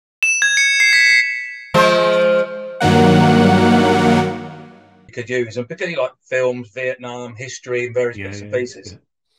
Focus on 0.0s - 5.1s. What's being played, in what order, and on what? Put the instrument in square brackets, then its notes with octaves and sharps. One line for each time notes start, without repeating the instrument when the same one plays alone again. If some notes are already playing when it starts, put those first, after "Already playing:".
[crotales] E7
G#6
C#7
C7
B6
[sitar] F3 G#3 C5
[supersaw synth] G2 D#3 F#3 A#3 F#5